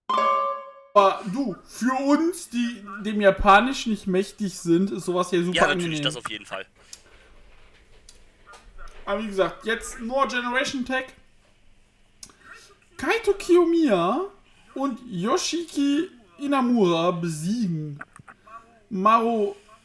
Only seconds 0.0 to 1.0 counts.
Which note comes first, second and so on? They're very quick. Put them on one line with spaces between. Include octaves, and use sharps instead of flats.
C6 D6 C#5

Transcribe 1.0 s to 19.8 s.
aber du, für uns, die dem Japanisch nicht mächtig sind, ist sowas hier super ja, natürlich, angenehm. das auf jeden Fall. Aber wie gesagt, jetzt More Generation Tech. Kaito Kiyomiya und Yoshiki Inamura besiegen Maru,